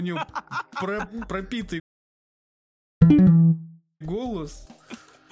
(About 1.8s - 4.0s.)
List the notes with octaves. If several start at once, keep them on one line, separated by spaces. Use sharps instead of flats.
E3
D4
F#3
E3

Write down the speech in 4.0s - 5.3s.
голос.